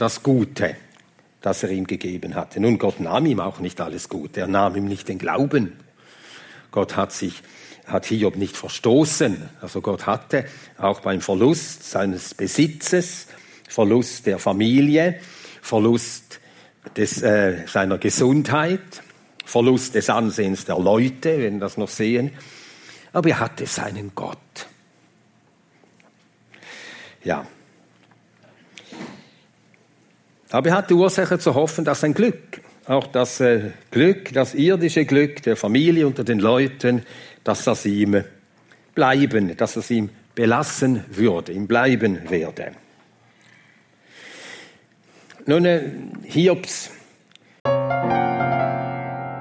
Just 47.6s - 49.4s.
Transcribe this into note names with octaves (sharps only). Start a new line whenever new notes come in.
C3 C#5
F5
F3 A#3 C#4
G5
F#5
C3 F5
F5
E5